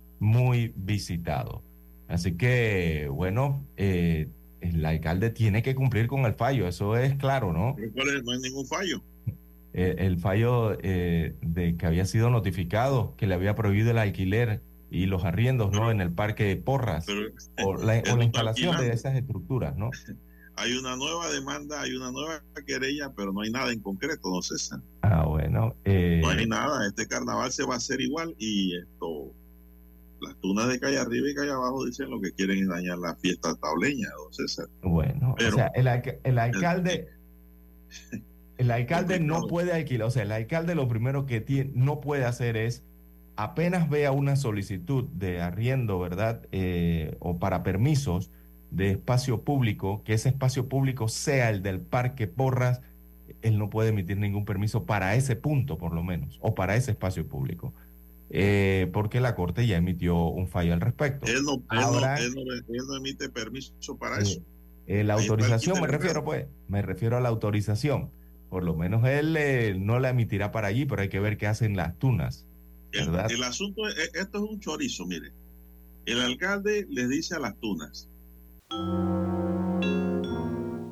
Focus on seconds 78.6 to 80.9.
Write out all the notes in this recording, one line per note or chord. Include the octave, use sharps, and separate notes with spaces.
F#2 F3 F#3 E4 G5
C4 F4 G#4
E2 G#2 A#3 F4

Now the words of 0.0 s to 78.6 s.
muy visitado. Así que, bueno, eh, el alcalde tiene que cumplir con el fallo, eso es claro, ¿no? ¿cuál es? No hay ningún fallo. Eh, el fallo eh, de que había sido notificado, que le había prohibido el alquiler y los arriendos, ¿no? En el parque de Porras, Pero o la, o no instalación de esas estructuras, ¿no? Hay una nueva demanda, hay una nueva querella, pero no hay nada en concreto, don César. Ah, bueno. eh, No hay nada. Este carnaval se va a hacer igual y esto. Las tunas de calle arriba y calle abajo dicen lo que quieren es dañar la fiesta tableña, don César. Bueno, Pero- o sea, el, el alcalde, el alcalde no puede alquilar, o sea, el alcalde lo primero que tiene, no puede hacer es, apenas vea una solicitud de arriendo, ¿verdad? Eh, o para permisos de espacio público, que ese espacio público sea el del Parque Porras, él no puede emitir ningún permiso para ese punto, por lo menos, o para ese espacio público, Eh, porque la Corte ya emitió un fallo al respecto. Él no, él no- Ahora- él no, él no emite permiso para Eh, eso. eh, la Ahí autorización, me refiero, pues, me refiero a la autorización. Por lo menos él no la emitirá para allí, pero hay que ver qué hacen las tunas. El, ¿verdad? el asunto, es, esto es un chorizo, mire. El alcalde les dice a las tunas,